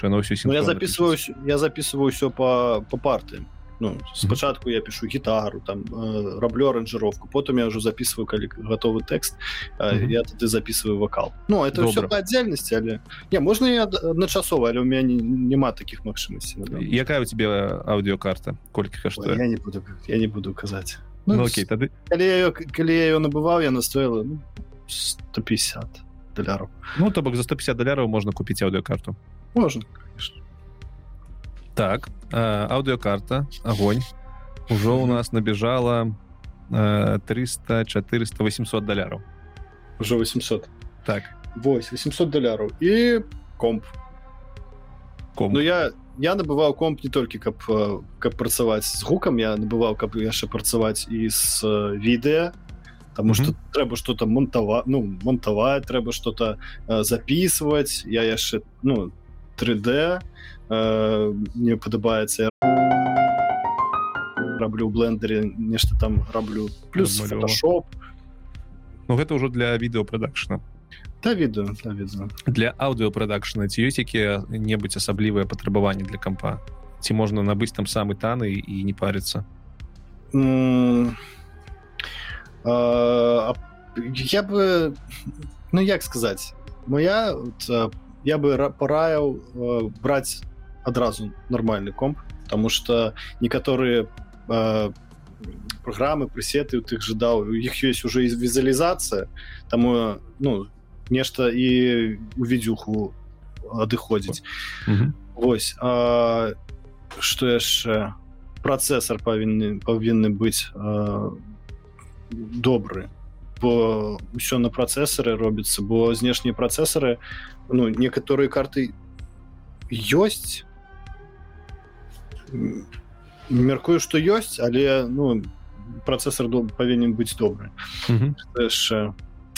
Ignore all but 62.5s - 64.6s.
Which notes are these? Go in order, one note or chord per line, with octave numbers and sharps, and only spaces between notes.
C3 F#3 C4 F5
F5
F#5
F#5
F5
F5
F5
F#5
A#5
C6
D#6
F6
A#2 F#3 A3 C4 F#6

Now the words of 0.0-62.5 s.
оно все ну, я записываю я записываю все по по парты ну спачатку я пишу гітару там э, раблю аранжировку потым я уже записываю калі готовы тэкст э, я тады записываю вокал. Ну это все по отдельности але не можна я адначасова але у меня не, няма таких магчымасцей якая у тебе аўдыокарта колькі что я не буду я не буду казаць ну, ну, окей тады калі я, калі я ее набываў я настоила ну, 150 даляров ну то бок за 150 даляраў можна купіць аўдыокарту можно конечно так аўдыокарта огонь. Ужо у нас набежала 300 400 800 даляраў уже 800 так. Вось 800 даляраў і комп. Ком ну я я набываў комп не толькі каб каб працаваць з гукам я набываў каб яшчэ працаваць і з відэа Таму что mm -hmm. трэба что-то монтава ну монтаваць трэба что-то записывать. Я яшчэ ну 3d э, мне падабаецца я